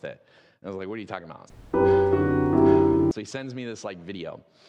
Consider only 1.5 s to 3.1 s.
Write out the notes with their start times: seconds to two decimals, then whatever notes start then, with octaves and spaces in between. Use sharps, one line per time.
1.73 F#2 G4 B4
2.12 D3 F#4
2.53 F#2 E4 G4
2.93 D3